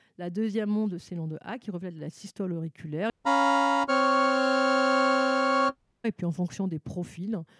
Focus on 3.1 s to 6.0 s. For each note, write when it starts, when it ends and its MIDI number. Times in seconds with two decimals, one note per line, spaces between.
3.26 3.83 61
3.26 3.83 77
3.26 3.83 82
3.26 3.83 83
3.88 5.68 60
3.88 5.68 73
3.88 5.68 85
3.88 5.68 89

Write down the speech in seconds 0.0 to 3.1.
La deuxième onde, c'est l'onde A qui reflète la systole auriculaire.